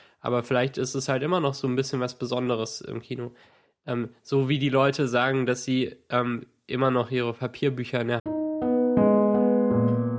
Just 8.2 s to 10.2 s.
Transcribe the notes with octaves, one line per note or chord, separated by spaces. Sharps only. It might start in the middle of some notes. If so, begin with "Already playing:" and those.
D#4
B3
G#3
B3
A#2